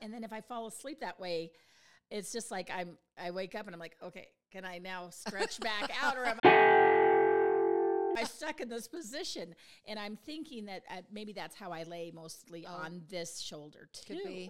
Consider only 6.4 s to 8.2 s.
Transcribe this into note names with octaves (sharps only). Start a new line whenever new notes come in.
F4 G4 A4 F#5 G#5